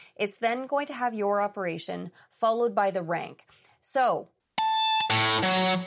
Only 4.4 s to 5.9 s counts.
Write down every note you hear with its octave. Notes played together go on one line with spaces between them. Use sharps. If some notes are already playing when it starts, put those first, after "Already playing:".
A5
A2
F#3